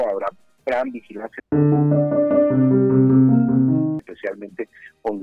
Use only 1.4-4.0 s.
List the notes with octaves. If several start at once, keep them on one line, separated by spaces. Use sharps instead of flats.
D3
D3
D4
D4
D4
C3
G3
C3
C3
A#3
C3
D#3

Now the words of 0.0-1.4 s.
habrá gran vigilancia